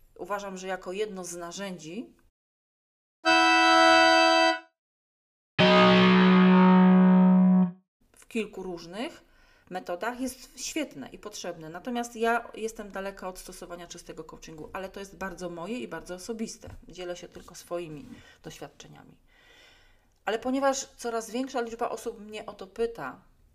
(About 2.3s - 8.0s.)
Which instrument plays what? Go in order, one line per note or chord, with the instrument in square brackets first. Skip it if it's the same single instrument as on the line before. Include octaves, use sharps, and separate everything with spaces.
[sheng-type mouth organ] E4 E5 F#5 E6 G6
[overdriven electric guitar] F#3 D#5